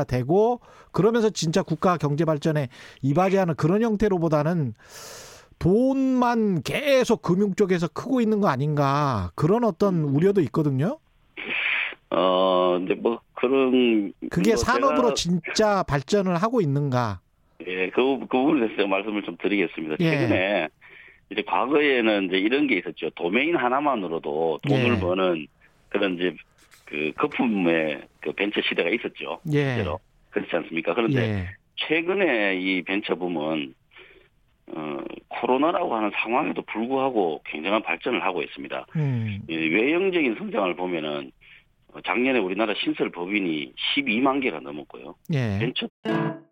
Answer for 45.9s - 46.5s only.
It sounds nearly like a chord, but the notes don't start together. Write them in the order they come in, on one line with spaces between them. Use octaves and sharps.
A3 E4 E3 D3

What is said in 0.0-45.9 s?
되고 그러면서 진짜 국가 경제 발전에 이바지하는 그런 형태로보다는 돈만 계속 금융 쪽에서 크고 있는 거 아닌가 그런 어떤 우려도 있거든요. 어, 근데 뭐 그런 그게 뭐 산업으로 제가, 진짜 발전을 하고 있는가? 예, 그, 그 부분에 대해서 말씀을 좀 드리겠습니다. 예. 최근에 이제 과거에는 이제 이런 게 있었죠. 도메인 하나만으로도 돈을 예. 버는 그런 이제 그 거품의 그 벤처 시대가 있었죠. 예. 실제로. 그렇지 않습니까? 그런데 예. 최근에 이 벤처 붐은 어, 코로나라고 하는 상황에도 불구하고 굉장한 발전을 하고 있습니다. 음. 이 외형적인 성장을 보면은 어, 작년에 우리나라 신설 법인이 12만 개가 넘었고요. 예. 벤처